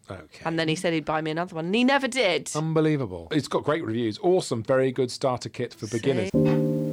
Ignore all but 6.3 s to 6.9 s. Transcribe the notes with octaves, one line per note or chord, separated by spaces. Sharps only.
D#3 A#3 D4 G4 C5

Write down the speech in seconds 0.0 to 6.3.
Okay. and then he said he'd buy me another one, and he never did. Unbelievable. It's got great reviews. Awesome. Very good starter kit for beginners.